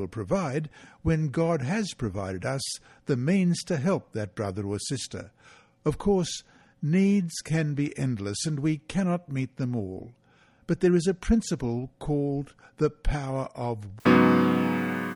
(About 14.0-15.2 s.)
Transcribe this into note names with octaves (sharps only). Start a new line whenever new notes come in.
G#2 C#3 F#3 B3 D#4 F#4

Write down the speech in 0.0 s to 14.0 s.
will provide, when God has provided us the means to help that brother or sister. Of course, needs can be endless and we cannot meet them all. But there is a principle called the power of